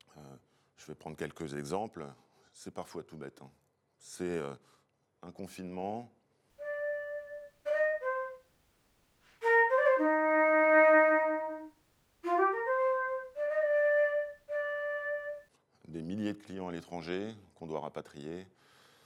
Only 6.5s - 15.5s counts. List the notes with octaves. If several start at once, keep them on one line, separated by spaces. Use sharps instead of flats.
D5
D5
D#5
C5
A#4
C5
D5
C5
D#4
F4
G4
A#4
C5
D5
D#5
D5
D5